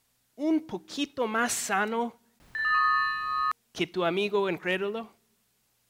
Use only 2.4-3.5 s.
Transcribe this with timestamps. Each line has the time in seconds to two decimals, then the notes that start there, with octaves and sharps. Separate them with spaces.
2.55 A6
2.65 D#6
2.75 C#6
2.84 A6